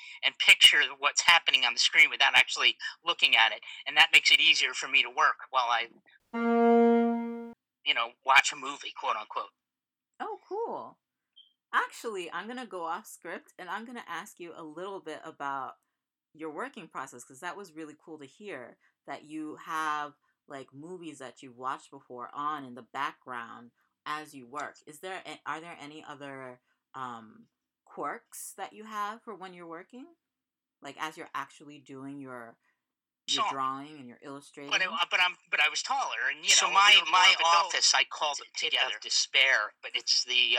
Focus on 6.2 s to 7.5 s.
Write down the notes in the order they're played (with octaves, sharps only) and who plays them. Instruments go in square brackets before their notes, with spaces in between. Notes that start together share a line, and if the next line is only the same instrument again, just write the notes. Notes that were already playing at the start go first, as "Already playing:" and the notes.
[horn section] A#3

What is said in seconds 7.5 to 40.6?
you know, watch a movie, quote unquote. Oh, cool. Actually, I'm going to go off script and I'm going to ask you a little bit about your working process because that was really cool to hear that you have like movies that you've watched before on in the background as you work. Is there are there any other um quirks that you have for when you're working? Like as you're actually doing your your So- drawing and your illustrating? But I, but I'm but I was taller, and you know. So my- we my office, I called it pit together of despair, but it's the